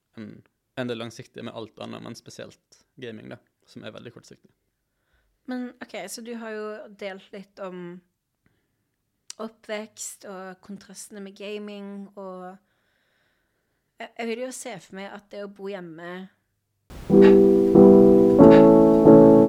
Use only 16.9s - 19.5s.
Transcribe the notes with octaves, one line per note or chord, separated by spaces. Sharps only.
G3 B3 E4 G4
G3 B3 E4 G4
E3 A3 C#4
E3 A3 C#4